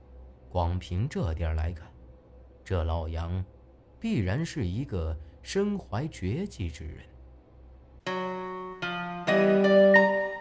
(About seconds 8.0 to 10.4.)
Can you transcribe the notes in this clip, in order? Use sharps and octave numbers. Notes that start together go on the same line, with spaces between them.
F#3
F3
E3 G3 B3 D#5
D5
A#5